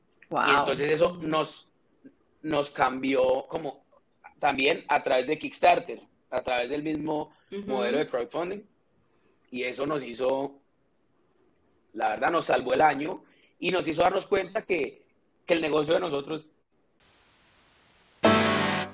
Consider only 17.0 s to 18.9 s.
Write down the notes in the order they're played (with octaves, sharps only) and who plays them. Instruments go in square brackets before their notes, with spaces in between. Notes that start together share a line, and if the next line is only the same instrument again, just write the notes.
[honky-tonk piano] G1 G2 [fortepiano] A3 [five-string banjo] E4 [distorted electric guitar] F#4 C5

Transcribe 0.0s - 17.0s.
Y entonces eso nos, nos cambió como también a través de Kickstarter, a través del mismo modelo de crowdfunding. Y eso nos hizo, la verdad, nos salvó el año y nos hizo darnos cuenta que, que el negocio de nosotros,